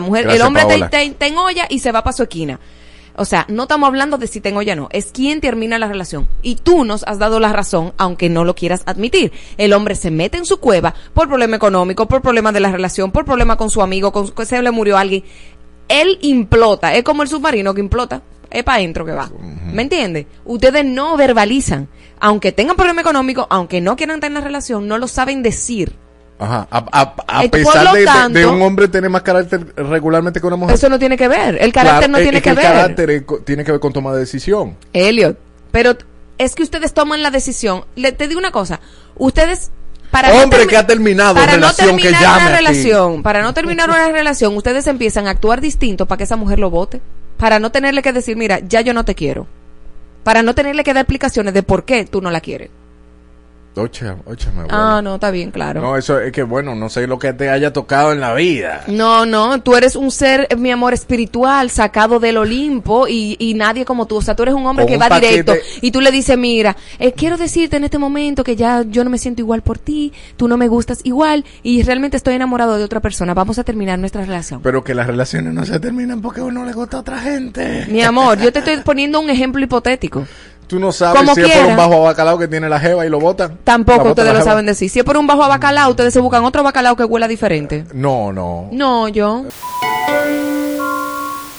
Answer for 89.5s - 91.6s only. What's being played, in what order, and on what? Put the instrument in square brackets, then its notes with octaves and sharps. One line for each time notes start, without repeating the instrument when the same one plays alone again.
[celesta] B5
[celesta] A4 A5 B6 [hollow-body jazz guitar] F#5
[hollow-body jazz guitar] D4 D5 [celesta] C5
[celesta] C6 C#6 F6